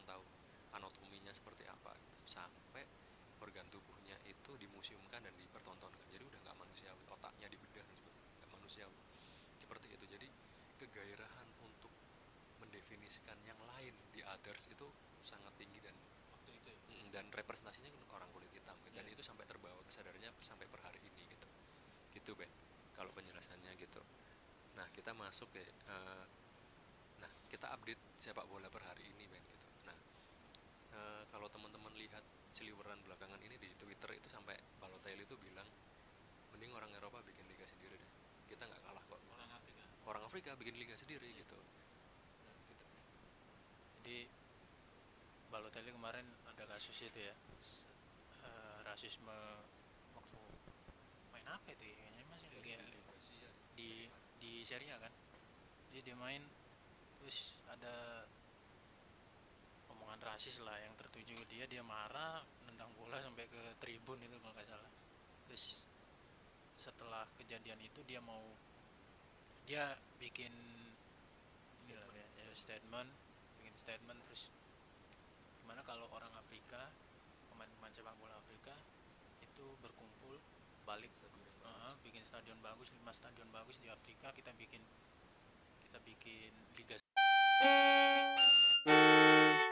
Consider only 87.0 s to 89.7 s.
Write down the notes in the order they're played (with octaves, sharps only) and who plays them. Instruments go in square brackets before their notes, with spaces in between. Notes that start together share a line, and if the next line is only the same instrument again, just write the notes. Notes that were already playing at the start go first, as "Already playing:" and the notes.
[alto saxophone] G5
[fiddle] C#4
F6
[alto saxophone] D#3 [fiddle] F#4 A4